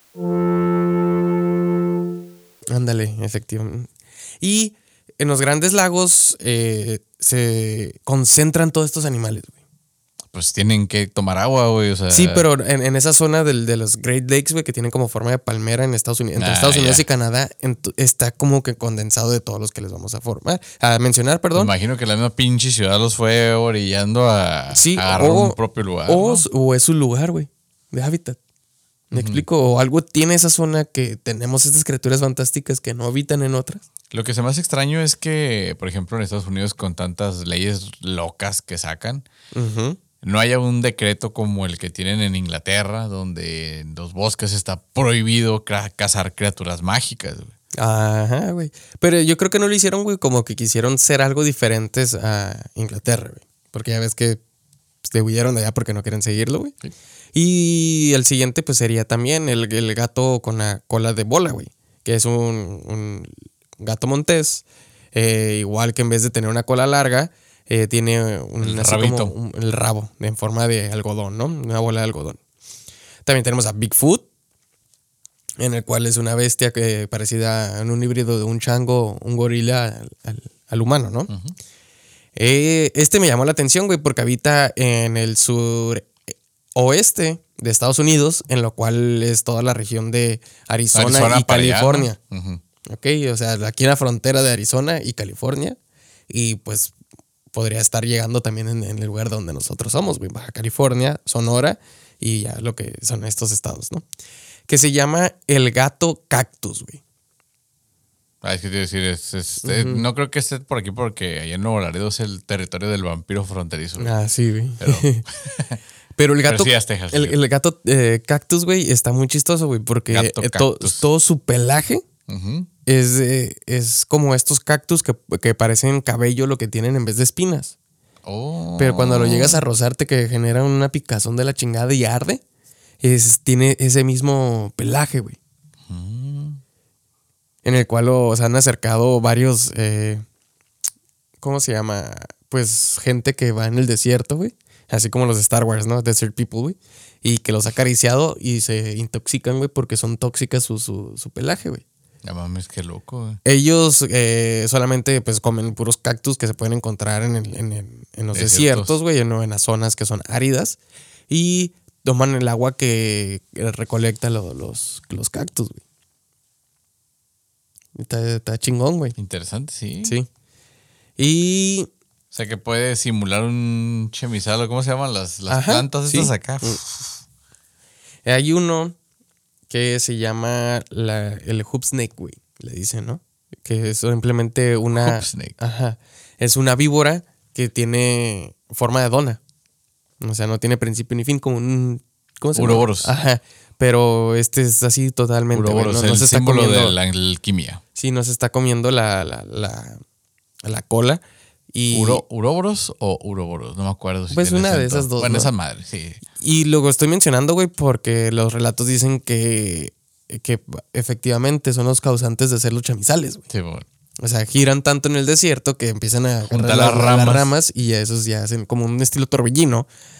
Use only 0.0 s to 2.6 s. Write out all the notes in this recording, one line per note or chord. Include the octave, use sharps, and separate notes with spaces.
F3 A4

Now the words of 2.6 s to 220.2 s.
Ándale, efectivamente. Y en los grandes lagos eh, se concentran todos estos animales, güey. Pues tienen que tomar agua, güey. O sea, Sí, pero en, en esa zona del- de los Great Lakes, güey, que tienen como forma de palmera en Estados Unidos, entre Ah, Estados Unidos y Canadá, está como que condensado de todos los que les vamos a formar, a mencionar, Me perdón. imagino que la misma pinche ciudad los fue orillando a, Sí, a agarrar o- un propio lugar. O, o es su lugar, güey, de hábitat. ¿Me explico? O algo tiene esa zona que tenemos estas criaturas fantásticas que no habitan en otras. Lo que se me hace extraño es que, por ejemplo, en Estados Unidos, con tantas leyes locas que sacan, Ujú. No haya un decreto como el que tienen en Inglaterra, donde en los bosques está prohibido cazar criaturas mágicas. güey. Ajá, güey. Pero yo creo que no lo hicieron, güey, como que quisieron ser algo diferentes a Inglaterra, güey. Porque ya ves que pues, te huyeron de allá porque no quieren seguirlo, güey. Sí. Y el siguiente, pues sería también el, el gato con la cola de bola, güey. Que es un, un gato montés. eh, igual que en vez de tener una cola larga, eh, tiene un, El así rabito. como un- el rabo en forma de algodón, ¿no? Una bola de algodón. También tenemos a Bigfoot, en el cual es una bestia que parecida en un híbrido de un chango, un gorila al, al- al humano, ¿no? Eh, este me llamó la atención, güey, porque habita en el sur oeste de Estados Unidos, en lo cual es toda la región de Arizona, Arizona y California. Ujú. Ok, o sea, aquí en la frontera de Arizona y California. Y pues podría estar llegando también en, en el lugar donde nosotros somos, güey, Baja California, Sonora y ya lo que son estos estados, ¿no? Que se llama el gato cactus, güey. Ah, es que te iba a decir, es- es- eh, no creo que esté por aquí porque allá en Nuevo Laredo es el territorio del vampiro fronterizo. güey. Ah, sí, güey. Pero- Pero el gato, sí es Texas, el, gato eh, cactus, güey, está muy chistoso, güey, porque eh, to- todo su pelaje Ujú. Es, es como estos cactus que, que parecen cabello lo que tienen en vez de espinas. Oh. Pero cuando lo llegas a rozarte que genera una picazón de la chingada y arde, es, tiene ese mismo pelaje, güey. En el cual los han acercado varios, eh, ¿cómo se llama? Pues gente que va en el desierto, güey. Así como los de Star Wars, ¿no? Desert People, güey. Y que los ha acariciado y se intoxican, güey, porque son tóxicas su, su, su pelaje, güey. Ya mames, qué loco. güey. Ellos eh, solamente pues comen puros cactus que se pueden encontrar en, el- en el- en los Desiertos. güey, no en las zonas que son áridas. Y toman el agua que recolecta lo- los, los cactus, güey. Está, está chingón, güey. Interesante, sí. Sí. Y O sea que puede simular un chemizal, ¿cómo se llaman las, las Ajá, plantas sí. estas acá? hay uno que se llama la- el hoop snake, güey. Le dicen, ¿no? Que es simplemente una. Hoop snake. Ajá. Es una víbora que tiene forma de dona. O sea, no tiene principio ni fin, como un. ¿Cómo se llama? Uroboros. Ajá. Pero este es así totalmente. Uroboros, no, no el se está símbolo comiendo. de la alquimia. Sí, no se está comiendo la, la, la, la cola. Y, Uro- ¿Uroboros o uroboros? No me acuerdo. Si Pues una de esas dos, Bueno, ¿no? esa madre, sí. y luego estoy mencionando, güey, porque los relatos dicen que, que efectivamente son los causantes de ser los chamizales, güey. Sí, bueno. O sea, giran tanto en el desierto que empiezan a Juntar las las, ramas. y a esos ya hacen como un estilo torbellino.